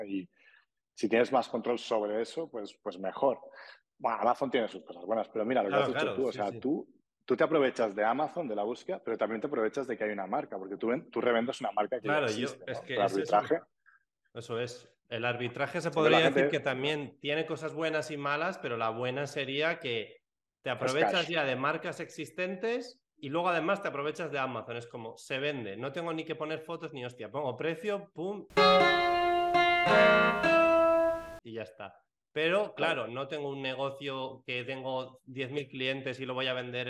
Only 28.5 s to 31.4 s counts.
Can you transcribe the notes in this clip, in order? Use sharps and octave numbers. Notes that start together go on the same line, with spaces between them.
F#3 G#4
F4
F4
F3 G#3 A#3
E4 E5